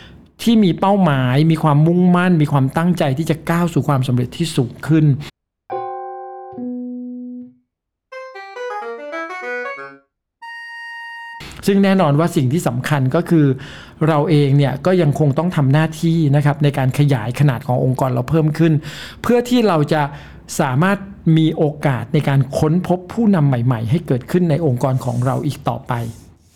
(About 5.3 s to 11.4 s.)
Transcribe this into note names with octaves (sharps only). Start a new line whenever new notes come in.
F#4 C5 F#5 G5
B3
C5
G4
B4
G#4
A#3
D4
E4
F#4
B3
C#5
C#3
A#5